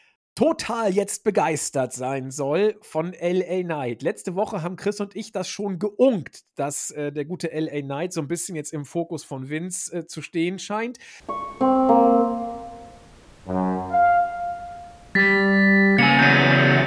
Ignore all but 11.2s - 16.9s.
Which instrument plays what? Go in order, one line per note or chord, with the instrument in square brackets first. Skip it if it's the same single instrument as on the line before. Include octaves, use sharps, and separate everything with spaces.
[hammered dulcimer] C#6
C4
A#3
[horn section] F#2
F5
[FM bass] G3 [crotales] A6 B6
[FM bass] C#3 [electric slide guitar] A#3 G#5 [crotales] C#7
[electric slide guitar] E2 F#3 [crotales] G6 D#7